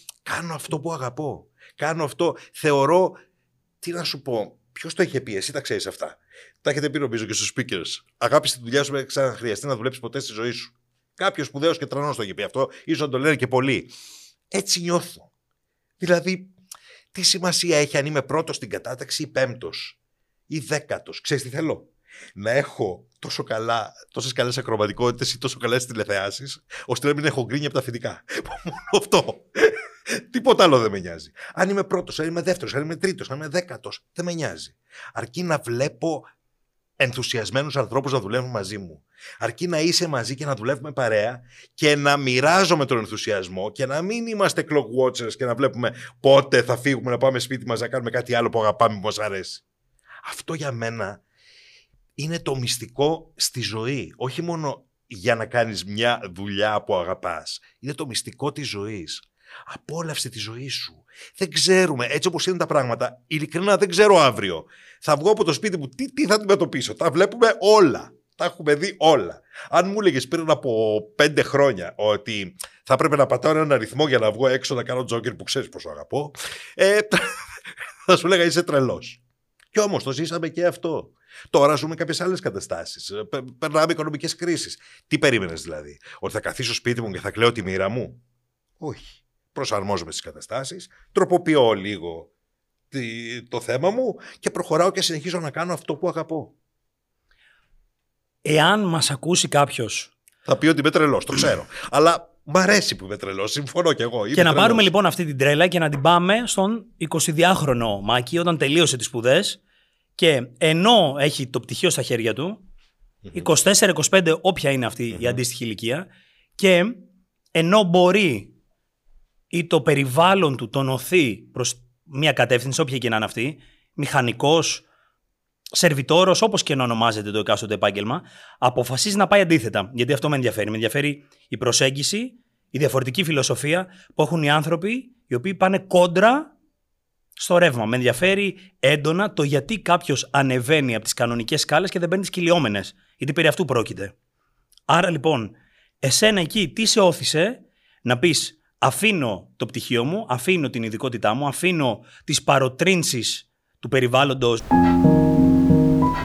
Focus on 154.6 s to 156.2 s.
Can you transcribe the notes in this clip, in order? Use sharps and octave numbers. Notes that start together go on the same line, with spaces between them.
F2 G#5
D#3
F2
D#3
B5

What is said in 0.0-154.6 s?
κάνω αυτό που αγαπώ. Κάνω αυτό. Θεωρώ. Τι να σου πω. Ποιος το είχε πει, εσύ τα ξέρεις αυτά. Τα έχετε πει νομίζω και στους speakers. Αγάπη τη δουλειά σου δεν ξαναχρειαστεί να δουλέψεις ποτέ στη ζωή σου. Κάποιος σπουδαίος και τρανός το είχε πει αυτό, ίσω να το λένε και πολλοί. Έτσι νιώθω. Δηλαδή, τι σημασία έχει αν είμαι πρώτος στην κατάταξη ή πέμπτος ή δέκατος. Ξέρεις τι θέλω; Να έχω τόσο καλά, τόσες καλές ακροματικότητες ή τόσο καλές τηλεθεάσεις, ώστε να μην έχω γκρίνια από τα φοιτικά. Μόνο αυτό. Τίποτα άλλο δεν με νοιάζει. Αν είμαι πρώτος, αν είμαι δεύτερος, αν είμαι τρίτος, αν είμαι δέκατος, δεν με νοιάζει. Αρκεί να βλέπω ενθουσιασμένους ανθρώπους να δουλεύουν μαζί μου. Αρκεί να είσαι μαζί και να δουλεύουμε παρέα και να μοιράζομαι τον ενθουσιασμό και να μην είμαστε clock watchers και να βλέπουμε πότε θα φύγουμε να πάμε σπίτι μας να κάνουμε κάτι άλλο που αγαπάμε που μας αρέσει. Αυτό για μένα είναι το μυστικό στη ζωή. Όχι μόνο για να κάνεις μια δουλειά που αγαπάς. Είναι το μυστικό της ζωής. Απόλαυσε τη ζωή σου. Δεν ξέρουμε, έτσι όπως είναι τα πράγματα, ειλικρινά δεν ξέρω αύριο. Θα βγω από το σπίτι μου, τι, τι θα αντιμετωπίσω. Τα βλέπουμε όλα. Τα έχουμε δει όλα. Αν μου έλεγες πριν από πέντε χρόνια ότι θα πρέπει να πατάω έναν αριθμό για να βγω έξω να κάνω τζόκερ που ξέρεις πόσο αγαπώ, ε, θα σου λέγα είσαι τρελός. Και όμως το ζήσαμε και αυτό. Τώρα ζούμε κάποιες άλλες καταστάσεις. Ε, περνάμε οικονομικές κρίσεις. Τι περίμενες δηλαδή, Ότι θα καθίσω σπίτι μου και θα κλαίω τη μοίρα μου; Όχι. Προσαρμόζομαι στις καταστάσεις, τροποποιώ λίγο το θέμα μου και προχωράω και συνεχίζω να κάνω αυτό που αγαπώ. Εάν μας ακούσει κάποιο. Θα πει ότι είμαι τρελός, το ξέρω. Αλλά μ' αρέσει που είμαι τρελός, συμφωνώ κι εγώ. και να πάρουμε λοιπόν αυτή την τρέλα και να την πάμε στον 22χρονο Μάκη όταν τελείωσε τις σπουδές και ενώ έχει το πτυχίο στα χέρια του, 24-25, όποια είναι η αντίστοιχη ηλικία, και ενώ μπορεί ή το περιβάλλον του τον οθεί προς μια κατεύθυνση, όποια και να είναι αυτή, μηχανικός, σερβιτόρος, όπως και να ονομάζεται το εκάστοτε επάγγελμα, αποφασίζει να πάει αντίθετα. Γιατί αυτό με ενδιαφέρει. Με ενδιαφέρει η προσέγγιση, η διαφορετική φιλοσοφία που έχουν οι άνθρωποι οι οποίοι πάνε κόντρα στο ρεύμα. Με ενδιαφέρει έντονα το γιατί κάποιος ανεβαίνει από τις κανονικές σκάλες και δεν παίρνει τις κυλιόμενες. Γιατί περί αυτού πρόκειται. Άρα λοιπόν, εσένα εκεί τι σε όθησε να πεις αφήνω το πτυχίο μου, αφήνω την ειδικότητά μου, αφήνω τις παροτρύνσεις του περιβάλλοντό